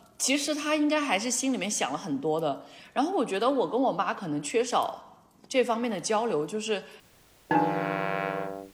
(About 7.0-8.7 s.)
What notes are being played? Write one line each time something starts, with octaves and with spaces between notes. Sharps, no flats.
G2 D#3 F3 D4 D#4 B4